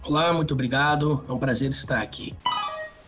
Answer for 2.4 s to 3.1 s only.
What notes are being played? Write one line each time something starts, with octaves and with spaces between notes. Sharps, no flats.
B5
D#6
G#5
D6
D#5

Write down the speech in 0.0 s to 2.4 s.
Olá, muito obrigado. É um prazer estar aqui.